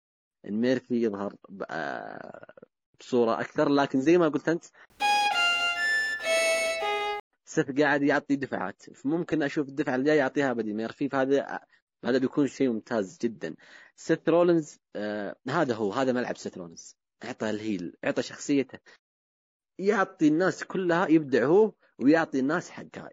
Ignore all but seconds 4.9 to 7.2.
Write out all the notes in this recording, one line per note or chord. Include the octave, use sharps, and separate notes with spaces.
G#5
F5
A6
E5 C#7
G#4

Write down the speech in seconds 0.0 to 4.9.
إن ميرفي يظهر آه، بصورة أكثر لكن زي ما قلت أنت